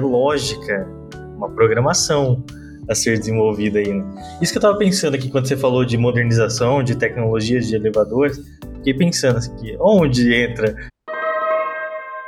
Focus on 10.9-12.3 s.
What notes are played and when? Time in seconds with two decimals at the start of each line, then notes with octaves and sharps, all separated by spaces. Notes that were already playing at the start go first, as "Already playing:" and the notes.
11.08 D#5
11.13 C5
11.22 D#5
11.41 D#5
11.50 C5